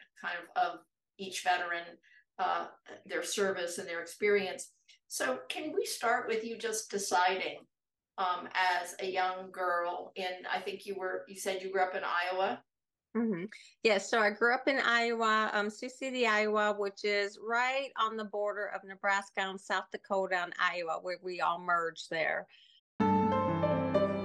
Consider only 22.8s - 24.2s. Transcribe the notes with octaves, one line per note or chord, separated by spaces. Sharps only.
G2 A4
G2
C5
E3
D5
C4
G3 D5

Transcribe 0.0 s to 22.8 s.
kind of of each veteran, uh, their service and their experience. So, can we start with you just deciding um, as a young girl in, I think you were, you said you grew up in Iowa? Mm-hmm. Yeah, so I grew up in Iowa, um, Sioux City, Iowa, which is right on the border of Nebraska and South Dakota and Iowa, where we all merged there.